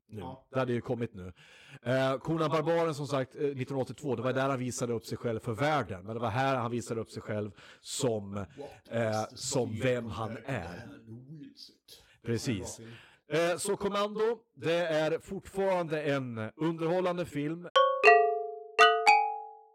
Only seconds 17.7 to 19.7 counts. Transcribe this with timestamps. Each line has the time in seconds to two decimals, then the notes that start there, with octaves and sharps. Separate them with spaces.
17.76 C5 C#5 C#6
18.04 G#4 A4 F5
18.79 A4 F5 D#6 F#6 F#7
19.06 G5 G#5 D#7